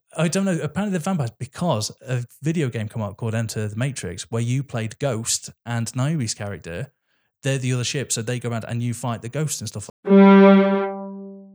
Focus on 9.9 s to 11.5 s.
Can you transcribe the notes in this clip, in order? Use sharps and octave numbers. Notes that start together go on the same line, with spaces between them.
G3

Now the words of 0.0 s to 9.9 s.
I don't know. Apparently, they're vampires because a video game come out called Enter the Matrix, where you played Ghost and Naomi's character. They're the other ship, so they go around and you fight the ghosts and stuff